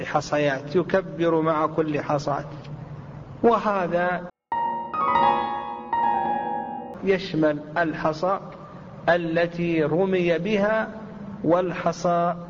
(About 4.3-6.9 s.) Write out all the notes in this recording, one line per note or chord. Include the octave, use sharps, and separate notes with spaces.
A#5
D#6
C#6
B5
A#5
G#5
A#5
G#5
G5
G#5